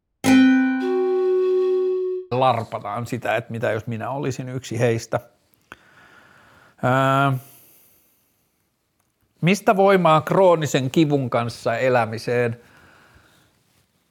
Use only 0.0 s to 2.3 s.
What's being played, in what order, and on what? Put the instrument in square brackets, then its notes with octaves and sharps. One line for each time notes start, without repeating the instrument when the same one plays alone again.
[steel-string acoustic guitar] C4 B4 G5
[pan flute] F#4